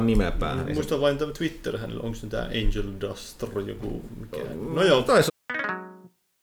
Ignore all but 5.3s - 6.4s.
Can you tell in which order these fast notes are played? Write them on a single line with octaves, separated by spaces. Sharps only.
B3 D#4 C#4 G#3 F#3